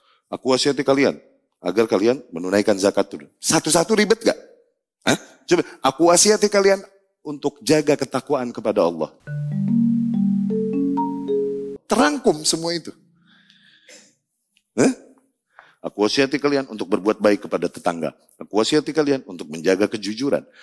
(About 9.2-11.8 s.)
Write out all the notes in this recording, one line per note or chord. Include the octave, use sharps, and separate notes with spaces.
D3
G3
A#3
G3
A4
C#4
A#5
G#4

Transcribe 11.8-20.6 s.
Terangkum semua itu. Hah? Aku wasiati kalian untuk berbuat baik kepada tetangga. Aku wasiati kalian untuk menjaga kejujuran.